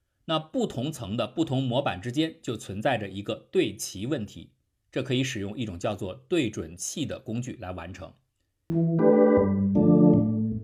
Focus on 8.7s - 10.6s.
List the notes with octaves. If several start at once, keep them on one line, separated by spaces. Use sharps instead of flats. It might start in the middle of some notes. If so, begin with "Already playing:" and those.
Already playing: E3
A3 D4 G4 B4
G2
D3 F3 A3 D4
A2